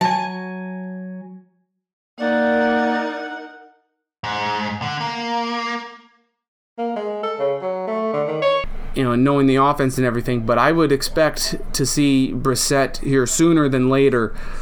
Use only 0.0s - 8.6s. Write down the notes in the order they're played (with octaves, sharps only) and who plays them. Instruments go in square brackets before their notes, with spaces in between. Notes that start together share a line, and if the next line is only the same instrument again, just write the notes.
[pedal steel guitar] F#3 G#5 [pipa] A5
[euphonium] A#3 [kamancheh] D#4 A#4 [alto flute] D5 [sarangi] F#5
[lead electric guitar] G#2
D3
A#3
[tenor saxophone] A#3
G#3
A4
C#3
F#3
A3
D3
D#3
C#5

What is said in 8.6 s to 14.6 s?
you know, knowing the offense and everything. But I would expect to see Brissett here sooner than later.